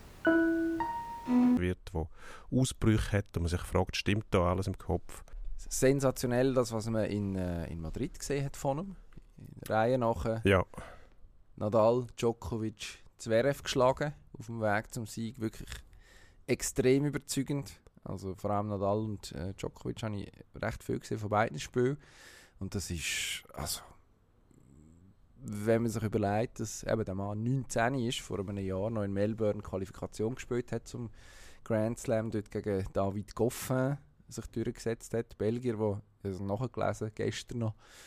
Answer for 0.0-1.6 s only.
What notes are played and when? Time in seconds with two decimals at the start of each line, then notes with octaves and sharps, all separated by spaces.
0.25 E4 F#6
0.80 A#5
1.27 B3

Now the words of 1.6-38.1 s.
wird, wo Ausbrüche hat und man sich fragt, stimmt da alles im Kopf? Sensationell, das, was man in, äh, in Madrid gesehen hat von ihm. In der Reihe nachher Ja, Nadal, Djokovic, Zverev geschlagen auf dem Weg zum Sieg. Wirklich extrem überzeugend. Also vor allem Nadal und äh, Djokovic habe ich recht viel gesehen von beiden Spielen. Und das ist, also, wenn man sich überlegt, dass eben der Mann 19 ist, vor einem Jahr noch in Melbourne Qualifikation gespielt hat zum Grand Slam, dort gegen David Goffin sich durchgesetzt hat, Belgier, der, es nachgelesen, gestern noch,